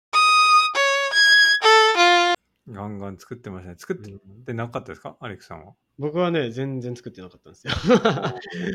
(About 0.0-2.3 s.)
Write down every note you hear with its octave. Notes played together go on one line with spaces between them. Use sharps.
D#6
C#5
G#6
A4
F4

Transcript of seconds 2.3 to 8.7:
ガンガン作ってましたね。作ってなかったですか？アレックさんは？僕はね、全然作ってなかったんですよ。